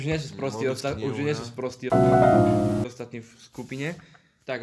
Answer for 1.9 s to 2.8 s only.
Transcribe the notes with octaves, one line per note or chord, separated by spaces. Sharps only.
C#2 B2 F#3 E5 F#5
E5 F#5
D#5 F5
A#1 G#2 F3